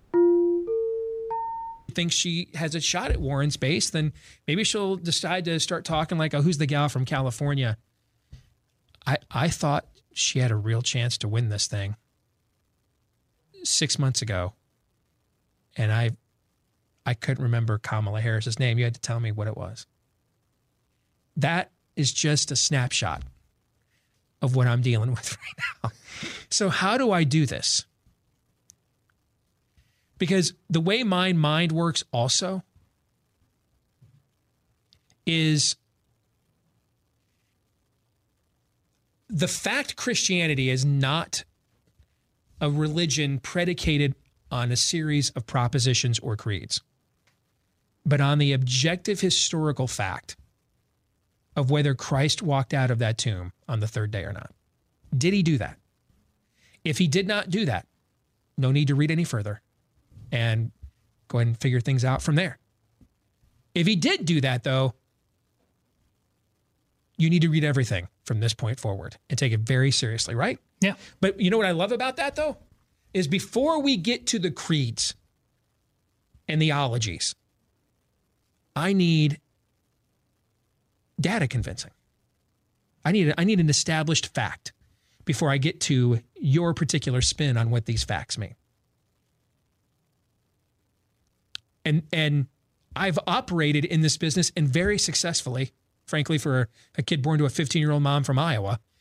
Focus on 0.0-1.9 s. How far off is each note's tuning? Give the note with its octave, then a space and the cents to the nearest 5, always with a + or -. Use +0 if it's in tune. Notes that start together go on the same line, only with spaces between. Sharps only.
F4 -10
A4 +45
A#5 -40